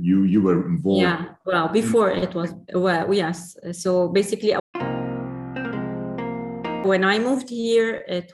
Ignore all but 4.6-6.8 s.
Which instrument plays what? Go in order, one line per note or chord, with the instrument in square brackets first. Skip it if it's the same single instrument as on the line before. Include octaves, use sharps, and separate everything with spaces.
[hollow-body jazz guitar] F4
[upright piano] C2 C3 F3 C4 [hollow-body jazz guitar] A#3 D#4
[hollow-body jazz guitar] C4
A#3
[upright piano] C2 C3 F3 C4 [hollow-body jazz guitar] G#3
[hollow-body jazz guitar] A#3
[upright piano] C3 F3 C4 [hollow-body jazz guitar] A#3 D#4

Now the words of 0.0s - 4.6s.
you you were involved. Yeah. Well, before it was well, yes. So basically,